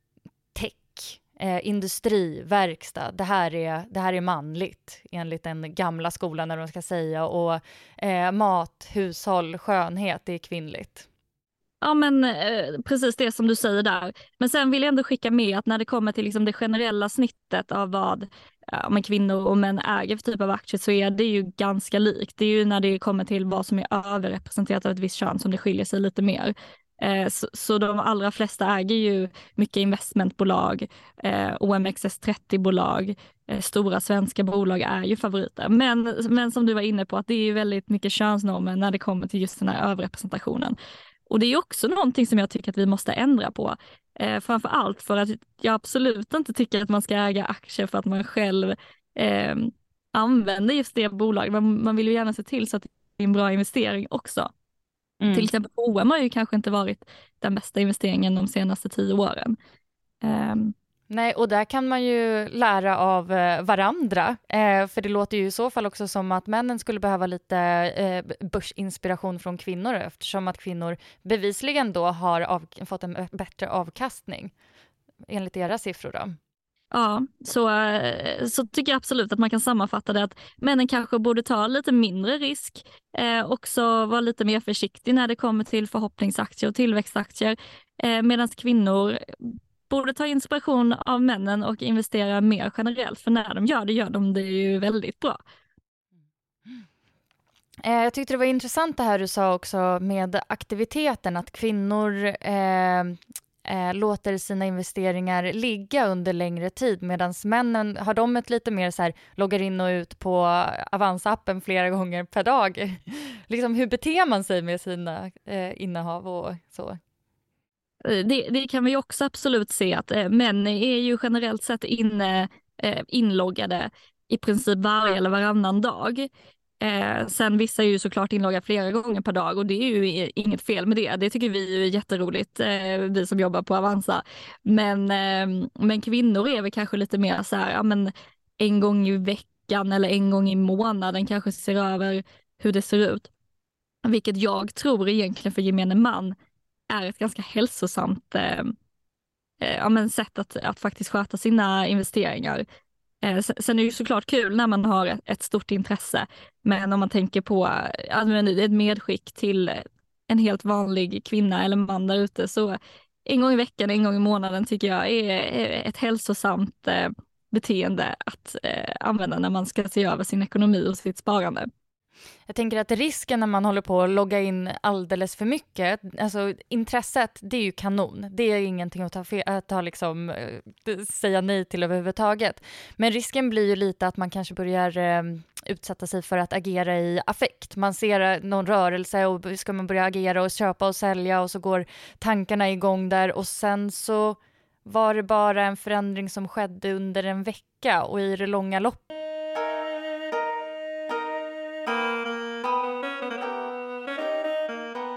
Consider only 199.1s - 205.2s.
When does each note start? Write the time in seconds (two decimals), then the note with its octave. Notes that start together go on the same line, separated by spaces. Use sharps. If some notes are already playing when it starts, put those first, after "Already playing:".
Already playing: D#4
199.55 A#4 E5 G#5 C#6
200.32 D#4 A#4 D#5 A#5
201.09 A#4 D#5 A#5
201.86 A#3 B4 G5 B5 D#6
202.26 A#3
202.64 B3 B4 G5 B5 D#6
202.83 B3
203.03 C#4
203.22 B3
203.31 A#3
203.38 B3 G4 A#4 E5 G5
204.07 C#4
204.18 D#4 G4 A#4 E5 G5
204.44 D#4
204.69 A#3
204.95 B3 B4 G5 A#5 C#6